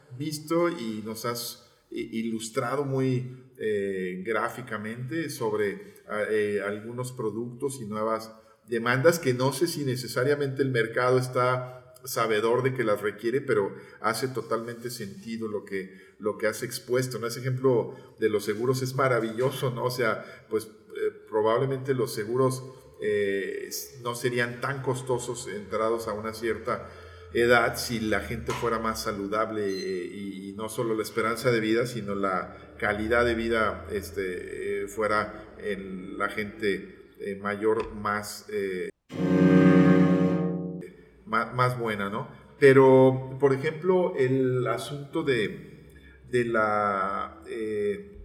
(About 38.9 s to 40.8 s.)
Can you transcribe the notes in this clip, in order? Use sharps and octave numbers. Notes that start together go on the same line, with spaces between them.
F#2 D#3 F3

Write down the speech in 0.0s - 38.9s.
visto y nos has ilustrado muy gráficamente sobre eh, algunos productos y nuevas demandas que no sé si necesariamente el mercado está sabedor de que las requiere, pero hace totalmente sentido lo que, lo que has expuesto. ¿no? Ese ejemplo de los seguros es maravilloso, ¿no? O sea, pues eh, probablemente los seguros eh, no serían tan costosos entrados a una cierta edad si la gente fuera más saludable eh, y, no solo la esperanza de vida, sino la calidad de vida este, eh, fuera la gente mayor más,